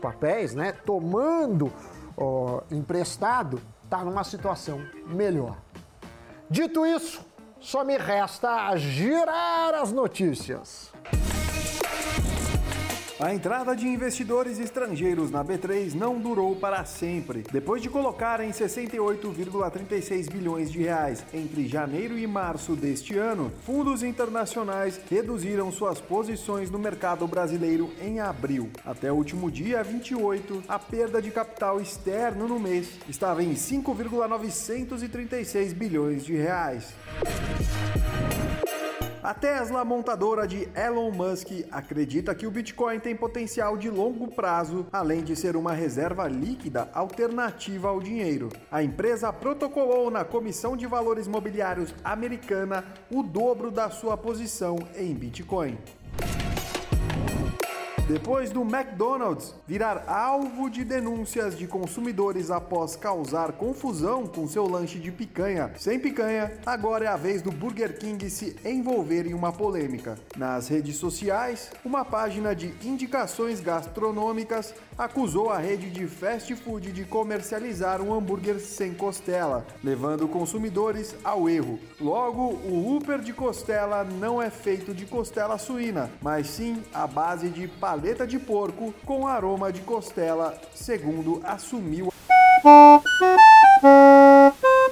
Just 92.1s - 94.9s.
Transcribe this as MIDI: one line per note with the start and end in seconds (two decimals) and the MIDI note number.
92.30 92.56 78
92.65 92.95 62
93.06 93.20 90
93.21 93.35 66
93.37 93.63 81
93.63 93.76 79
93.83 94.48 61
94.64 94.86 72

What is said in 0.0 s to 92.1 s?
papéis, né, tomando ó, emprestado, está numa situação melhor. Dito isso, só me resta girar as notícias. A entrada de investidores estrangeiros na B3 não durou para sempre. Depois de colocarem 68,36 bilhões de reais entre janeiro e março deste ano, fundos internacionais reduziram suas posições no mercado brasileiro em abril. Até o último dia 28, a perda de capital externo no mês estava em 5,936 bilhões de reais. A Tesla, montadora de Elon Musk, acredita que o Bitcoin tem potencial de longo prazo, além de ser uma reserva líquida alternativa ao dinheiro. A empresa protocolou na Comissão de Valores Mobiliários americana o dobro da sua posição em Bitcoin. Depois do McDonald's virar alvo de denúncias de consumidores após causar confusão com seu lanche de picanha sem picanha, agora é a vez do Burger King se envolver em uma polêmica. Nas redes sociais, uma página de indicações gastronômicas acusou a rede de fast food de comercializar um hambúrguer sem costela, levando consumidores ao erro. Logo, o Upper de costela não é feito de costela suína, mas sim à base de paleta de porco com aroma de costela, segundo assumiu